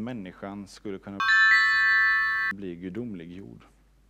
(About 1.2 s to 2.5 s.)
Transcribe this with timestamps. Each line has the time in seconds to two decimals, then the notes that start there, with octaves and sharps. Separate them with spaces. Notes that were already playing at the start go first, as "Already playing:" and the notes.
Already playing: C#6 E6 G6
1.28 A6
1.51 B6